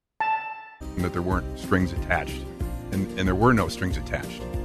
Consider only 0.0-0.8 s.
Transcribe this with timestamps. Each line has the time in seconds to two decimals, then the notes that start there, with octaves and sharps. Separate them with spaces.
0.20 A5